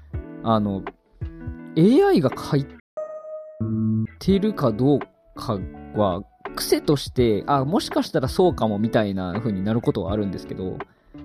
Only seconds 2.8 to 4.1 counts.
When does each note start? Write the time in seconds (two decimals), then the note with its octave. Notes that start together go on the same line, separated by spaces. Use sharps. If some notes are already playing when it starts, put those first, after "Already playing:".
2.97 D#5
3.61 A2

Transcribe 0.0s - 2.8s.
あの、AI が書い